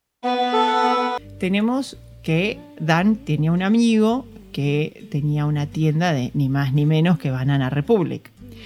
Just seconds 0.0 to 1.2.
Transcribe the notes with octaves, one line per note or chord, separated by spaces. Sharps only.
B3 B4
B3
A4
F#5
B3
B3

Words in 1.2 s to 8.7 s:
tenemos que Dan tenía un amigo que tenía una tienda de ni más ni menos que Banana Republic.